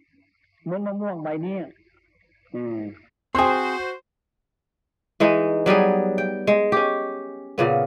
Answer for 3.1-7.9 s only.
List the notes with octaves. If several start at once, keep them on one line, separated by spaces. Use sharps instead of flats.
C4 F#4 G#4 C5 G5 C6
E3 G#3 D#4
F#3 G3 B3 G#4
G5
G#3
C#4 G4
A#2 C#3 B3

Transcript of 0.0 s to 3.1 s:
เหมือนมะม่วงใบนี้อืม